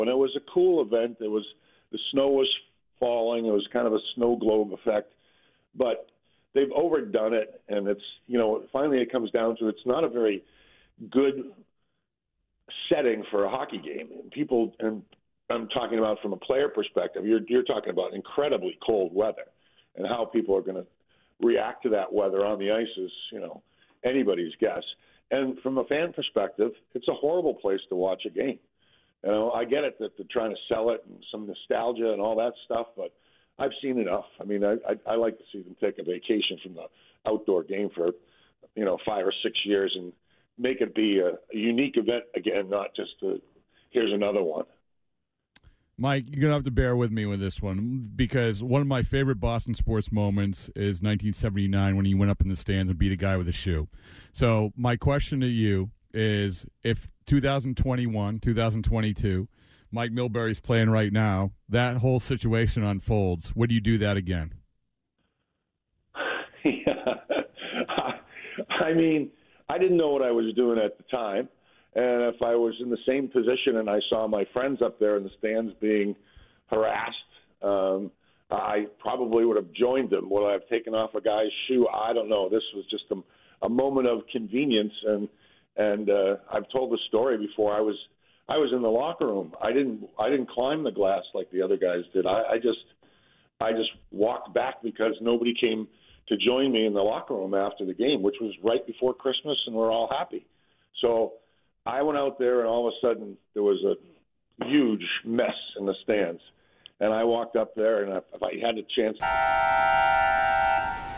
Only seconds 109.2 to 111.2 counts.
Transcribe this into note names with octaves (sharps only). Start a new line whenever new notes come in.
E5 F#5 G5 A5 A#5 F6